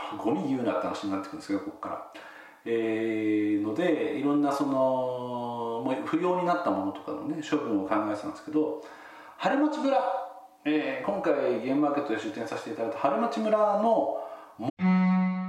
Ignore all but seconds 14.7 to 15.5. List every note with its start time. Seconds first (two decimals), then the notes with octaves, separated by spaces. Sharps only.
14.79 F#3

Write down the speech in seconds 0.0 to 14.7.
ゴミ言うなって話になってくるんですけどここから。えー、のでいろんなそのもう不要になったものとかのね処分を考えてたんですけど春町村、えー、今回ゲームマーケットで出店させていただいた春町村の